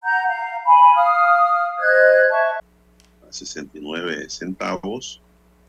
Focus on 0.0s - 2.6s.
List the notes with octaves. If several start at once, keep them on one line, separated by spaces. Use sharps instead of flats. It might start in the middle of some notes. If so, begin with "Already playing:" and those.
F#5 A#5 G6
F5 A#5
G#5 B5
F5 D#6 F6
C5 D#5 F#6 G#6
E5 A5 C#6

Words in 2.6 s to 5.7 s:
a 69 centavos.